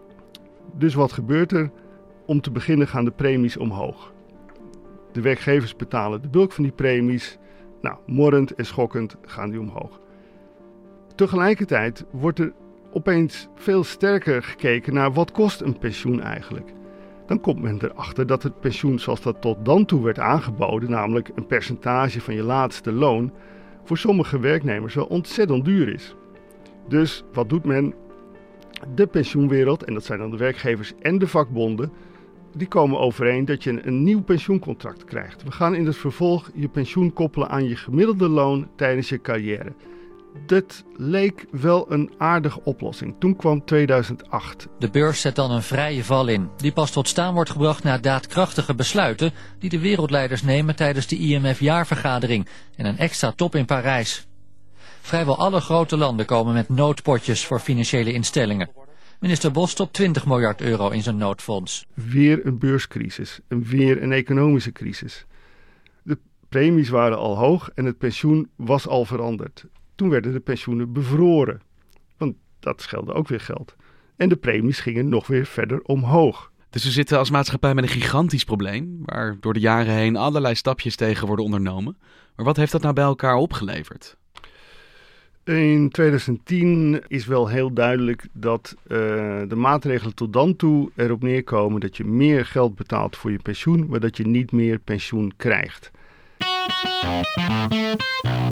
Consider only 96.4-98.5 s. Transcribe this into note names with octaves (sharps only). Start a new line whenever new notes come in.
F#4
F#4
F#4
F2
D#5
F3
A2
A3
C5
B1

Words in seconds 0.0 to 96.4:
Dus wat gebeurt er? Om te beginnen gaan de premies omhoog. De werkgevers betalen de bulk van die premies. Nou, morrend en schokkend gaan die omhoog. Tegelijkertijd wordt er opeens veel sterker gekeken naar wat kost een pensioen eigenlijk. Dan komt men erachter dat het pensioen zoals dat tot dan toe werd aangeboden, namelijk een percentage van je laatste loon, voor sommige werknemers wel ontzettend duur is. Dus wat doet men? De pensioenwereld, en dat zijn dan de werkgevers en de vakbonden, die komen overeen dat je een, nieuw pensioencontract krijgt. We gaan in het vervolg je pensioen koppelen aan je gemiddelde loon tijdens je carrière. Dat leek wel een aardige oplossing. Toen kwam 2008. De beurs zet dan een vrije val in, die pas tot staan wordt gebracht na daadkrachtige besluiten die de wereldleiders nemen tijdens de IMF-jaarvergadering en een extra top in Parijs. Vrijwel alle grote landen komen met noodpotjes voor financiële instellingen. Minister Bos stopt 20 miljard euro in zijn noodfonds. Weer een beurscrisis en weer een economische crisis. De premies waren al hoog en het pensioen was al veranderd. Toen werden de pensioenen bevroren, want dat schelde ook weer geld. En de premies gingen nog weer verder omhoog. Dus we zitten als maatschappij met een gigantisch probleem, waar door de jaren heen allerlei stapjes tegen worden ondernomen. Maar wat heeft dat nou bij elkaar opgeleverd? In 2010 is wel heel duidelijk dat uh, de maatregelen tot dan toe erop neerkomen dat je meer geld betaalt voor je pensioen, maar dat je niet meer pensioen krijgt.